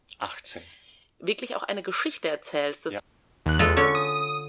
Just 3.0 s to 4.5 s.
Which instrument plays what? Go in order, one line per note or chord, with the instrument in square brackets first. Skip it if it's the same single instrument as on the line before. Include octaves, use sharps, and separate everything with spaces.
[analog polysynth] D#2 F#6
[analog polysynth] E2 [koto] G#3 F4 A4
[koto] D3 C#4 [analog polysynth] C#6
[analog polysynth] D#6